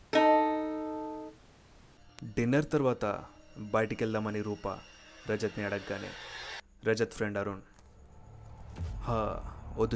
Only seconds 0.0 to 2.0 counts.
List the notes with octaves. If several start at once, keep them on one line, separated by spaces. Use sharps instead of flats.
D#4 A4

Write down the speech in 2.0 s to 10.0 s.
డిన్నర్ తర్వాత బయటికి వెళ్దామని రూప రజత్ని అడగగానే రజత్ ఫ్రెండ్ అరుణ్. హా వద్దు